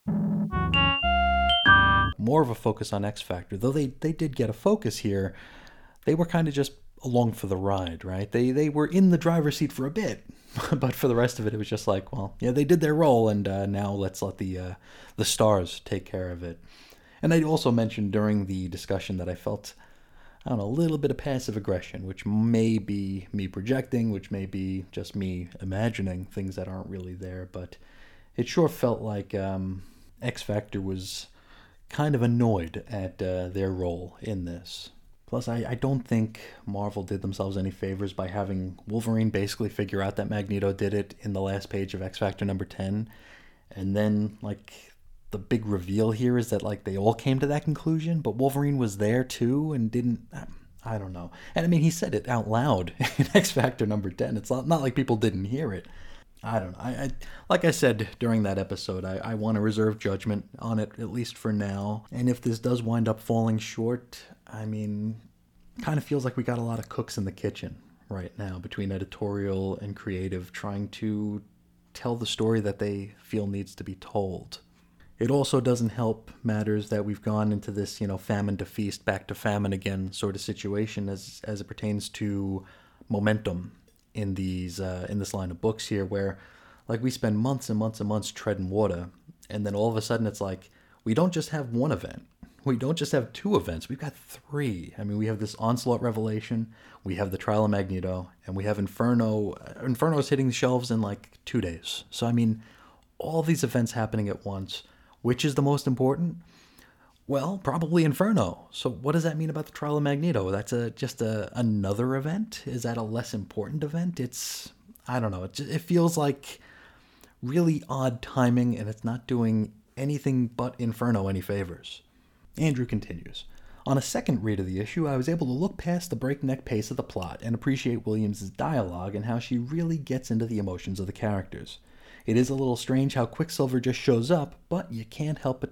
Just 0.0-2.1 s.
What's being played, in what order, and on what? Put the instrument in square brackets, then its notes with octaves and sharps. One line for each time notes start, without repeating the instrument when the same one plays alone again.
[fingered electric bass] E3 G3 G#3
[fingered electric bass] C#2 F#2 E3 [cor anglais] F#4
[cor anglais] C#4 [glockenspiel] F7
[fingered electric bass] C2 [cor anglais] F5
[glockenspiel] G7
[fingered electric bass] C#2 G2 C#4 [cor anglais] G3 [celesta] D6 G6 G#6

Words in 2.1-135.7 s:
more of a focus on X Factor. Though they, they did get a focus here, they were kind of just along for the ride, right? They they were in the driver's seat for a bit, but for the rest of it, it was just like, well, yeah, they did their role, and uh, now let's let the uh, the stars take care of it. And I also mentioned during the discussion that I felt know, a little bit of passive aggression, which may be me projecting, which may be just me imagining things that aren't really there, but it sure felt like um, X Factor was kind of annoyed at uh, their role in this. Plus, I, I don't think Marvel did themselves any favors by having Wolverine basically figure out that Magneto did it in the last page of X Factor number 10, and then, like, the big reveal here is that like they all came to that conclusion, but Wolverine was there too and didn't. Um, I don't know. And I mean, he said it out loud in X Factor number ten. It's not, not like people didn't hear it. I don't know. I, I like I said during that episode, I, I want to reserve judgment on it at least for now. And if this does wind up falling short, I mean, kind of feels like we got a lot of cooks in the kitchen right now between editorial and creative trying to tell the story that they feel needs to be told. It also doesn't help matters that we've gone into this, you know, famine to feast, back to famine again sort of situation as as it pertains to momentum in these uh, in this line of books here, where like we spend months and months and months treading water, and then all of a sudden it's like we don't just have one event, we don't just have two events, we've got three. I mean, we have this onslaught revelation, we have the trial of Magneto, and we have Inferno. Inferno's hitting the shelves in like two days. So I mean, all these events happening at once which is the most important? Well, probably Inferno. So what does that mean about the trial of Magneto? That's a just a another event? Is that a less important event? It's I don't know. It, it feels like really odd timing and it's not doing anything but Inferno any favors. Andrew continues. On a second read of the issue, I was able to look past the breakneck pace of the plot and appreciate Williams' dialogue and how she really gets into the emotions of the characters. It is a little strange how Quicksilver just shows up, but you can't help but